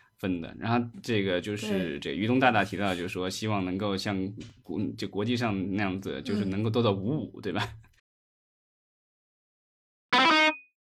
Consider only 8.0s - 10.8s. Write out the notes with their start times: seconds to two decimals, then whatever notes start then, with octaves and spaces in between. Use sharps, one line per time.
10.13 B3
10.19 C4
10.25 E4
10.31 D#4